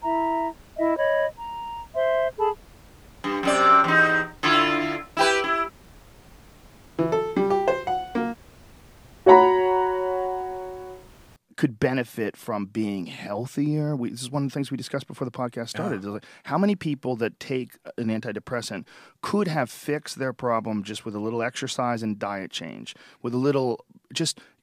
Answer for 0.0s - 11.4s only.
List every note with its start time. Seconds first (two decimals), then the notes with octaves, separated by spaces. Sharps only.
0.03 E4 E5 A#5
0.78 E4 D#5 E5
0.97 C#5 D#5 B5
1.39 A#5
1.95 C5 E5 C6
2.38 G#4 A4 A5 B5
3.24 G2
3.43 F#2 C3 D5
3.84 E2 D#4
4.43 D3 E4 F4
5.17 E4 G4 B4
5.44 E4
6.99 E3
7.12 A4
7.36 G3
7.50 G4
7.68 C5
7.87 F#5
8.15 A#3
9.26 F#4 C#5 F#5 A#5 B5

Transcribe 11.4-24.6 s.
could benefit from being healthier. We, this is one of the things we discussed before the podcast started. Is like how many people that take an antidepressant could have fixed their problem just with a little exercise and diet change, with a little just